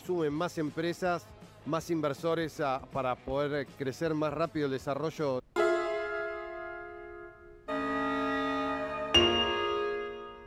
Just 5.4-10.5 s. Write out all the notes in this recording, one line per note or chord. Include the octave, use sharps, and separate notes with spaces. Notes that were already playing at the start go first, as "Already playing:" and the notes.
F4 G#4 E5
D2 A3 C#4 D#5
A#3 F4 G#4 C#5 F7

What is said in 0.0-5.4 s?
sumen más empresas más inversores para poder crecer más rápido el desarrollo